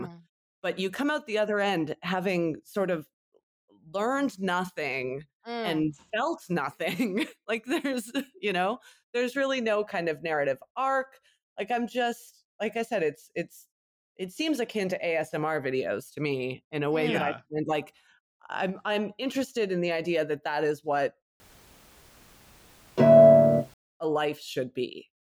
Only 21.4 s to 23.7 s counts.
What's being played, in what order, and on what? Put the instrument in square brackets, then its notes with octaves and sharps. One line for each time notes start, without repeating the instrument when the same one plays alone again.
[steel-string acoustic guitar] F#2 A2 D3 A#3 E5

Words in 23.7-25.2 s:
a life should be.